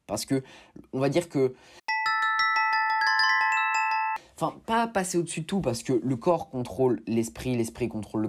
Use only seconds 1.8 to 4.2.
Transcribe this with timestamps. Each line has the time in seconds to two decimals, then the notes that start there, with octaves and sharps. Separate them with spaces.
1.88 A5 B6
2.06 E6 A6
2.22 E6 A6
2.39 E6 B6
2.56 A5 B6
2.73 A5 A6
2.90 A5
3.01 G#6
3.07 C6 A6
3.19 C6 A6
3.29 B6
3.41 A5
3.52 E7
3.57 E6
3.74 A5 E7
3.91 A5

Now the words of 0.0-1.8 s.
Parce que, on va dire que